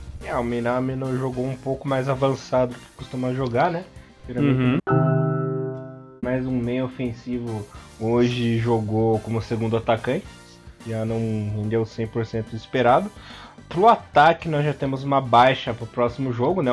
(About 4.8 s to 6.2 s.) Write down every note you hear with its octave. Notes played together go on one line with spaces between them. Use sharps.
C3 D#3 G4 E6 F#6